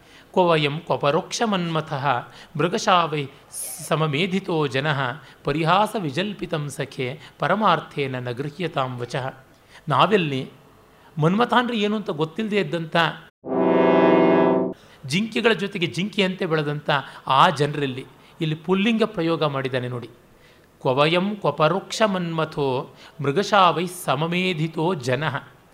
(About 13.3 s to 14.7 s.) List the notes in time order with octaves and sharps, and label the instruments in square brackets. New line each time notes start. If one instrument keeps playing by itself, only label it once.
[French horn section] E2 G#2 C3 D#3 E3 F#3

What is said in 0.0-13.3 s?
ಕೊವಯಂ ಕ್ವಪರೋಕ್ಷ ಮನ್ಮಥಃ ಮೃಗಶಾವೈ ಸಮಮೇಧಿತೋ ಜನ ಪರಿಹಾಸ ವಿಜಲ್ಪಿತಂ ಸಖೆ ಪರಮಾರ್ಥೇನ ನ ಗೃಹ್ಯತಾಂ ವಚಃ ನಾವೆಲ್ಲಿ ಮನ್ಮಥ ಅಂದರೆ ಏನು ಅಂತ ಗೊತ್ತಿಲ್ಲದೆ ಇದ್ದಂಥ,